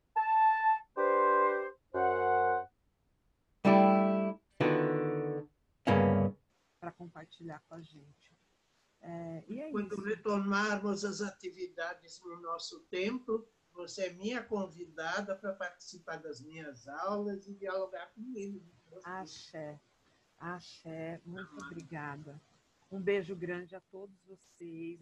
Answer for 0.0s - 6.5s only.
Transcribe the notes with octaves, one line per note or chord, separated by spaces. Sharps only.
A5
D4 G4 B4 C5
F#2 C5 F#5
G3 A3 D4 E4 G4
D3 D#3 B3 D4 F4 F#4
D2 G2 C#3 A#3 B3 C#4